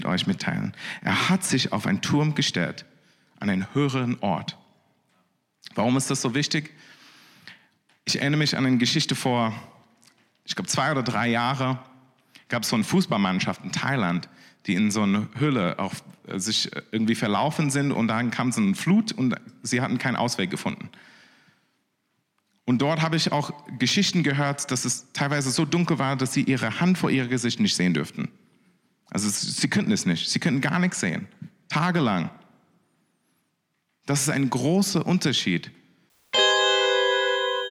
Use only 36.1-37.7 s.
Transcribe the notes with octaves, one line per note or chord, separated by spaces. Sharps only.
G4 B4 C5 D#5 G#5 G#6 G7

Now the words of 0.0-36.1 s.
euch mitteilen. Er hat sich auf einen Turm gestellt, an einen höheren Ort. Warum ist das so wichtig? Ich erinnere mich an eine Geschichte vor, ich glaube, zwei oder drei Jahren gab es so eine Fußballmannschaft in Thailand, die in so einer Hülle auch äh, sich irgendwie verlaufen sind und dann kam so eine Flut und sie hatten keinen Ausweg gefunden. Und dort habe ich auch Geschichten gehört, dass es teilweise so dunkel war, dass sie ihre Hand vor ihr Gesicht nicht sehen dürften. Also sie könnten es nicht, sie könnten gar nichts sehen, tagelang. Das ist ein großer Unterschied.